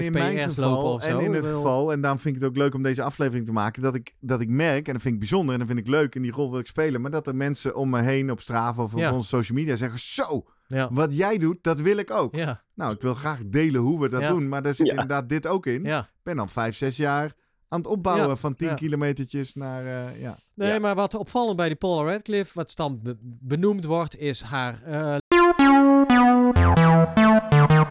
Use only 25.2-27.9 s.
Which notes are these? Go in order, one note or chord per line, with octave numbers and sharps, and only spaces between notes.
F4
C#4
B3
F2
E3
A3
D3
D#3